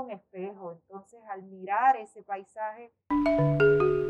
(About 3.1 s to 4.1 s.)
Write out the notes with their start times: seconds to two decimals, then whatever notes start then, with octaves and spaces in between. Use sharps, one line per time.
3.11 D4
3.26 E5
3.39 D3
3.60 G#4
3.80 F#4